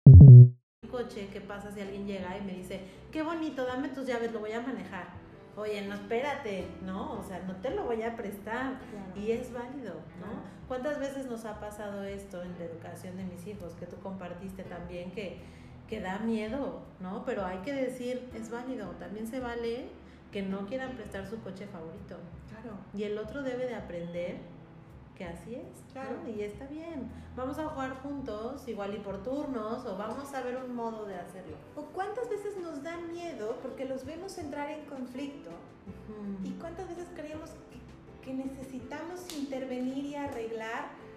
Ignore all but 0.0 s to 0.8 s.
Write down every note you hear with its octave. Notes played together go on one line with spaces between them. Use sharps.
C3
F2
C#3
B2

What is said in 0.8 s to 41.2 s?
coche, ¿qué pasa si alguien llega y me dice, qué bonito, dame tus llaves, lo voy a manejar? Oye, no, espérate, ¿no? O sea, no te lo voy a prestar. Claro. Y es válido, ¿no? Claro. ¿Cuántas veces nos ha pasado esto en la educación de mis hijos? Que tú compartiste también que, que da miedo, ¿no? Pero hay que decir, es válido. También se vale que no quieran prestar su coche favorito. Claro. Y el otro debe de aprender que así es, ¿no? Claro. Y está bien. Vamos a jugar juntos, igual y por turnos, o vamos a ver un modo de hacerlo. ¿O cuántas veces nos da miedo porque los vemos entrar en conflicto? ¿Y cuántas veces creemos que, que necesitamos intervenir y arreglar